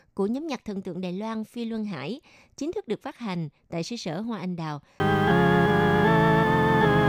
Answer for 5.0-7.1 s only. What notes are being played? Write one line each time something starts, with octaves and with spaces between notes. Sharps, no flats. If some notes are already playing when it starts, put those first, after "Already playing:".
Already playing: G#2 D#3 G3 G4
F2 C#3 F3 G#3 G#4
G2 D3 F3
E2 C#3 E3 A3 A4
F2 C3 D#3
E2 C3 D#3 G#3 G#4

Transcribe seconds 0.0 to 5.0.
của nhóm nhạc thần tượng Đài Loan Phi Luân Hải chính thức được phát hành tại xứ sở Hoa Anh Đào